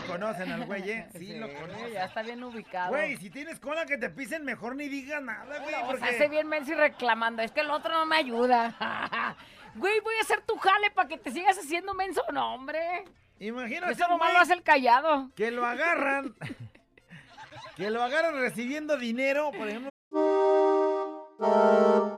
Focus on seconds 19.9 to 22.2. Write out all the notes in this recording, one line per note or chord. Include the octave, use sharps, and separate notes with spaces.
D#4 G4
G#3 A3 G4 A4 A#4